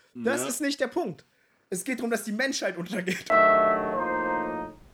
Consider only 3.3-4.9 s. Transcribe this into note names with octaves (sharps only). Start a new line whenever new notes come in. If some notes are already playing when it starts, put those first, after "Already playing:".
Already playing: G2 D#3 F#3 A3 E5
A2 F3 A#3 D#4 C5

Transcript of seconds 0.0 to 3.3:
Das ja. ist nicht der Punkt. Es geht darum, dass die Menschheit untergeht.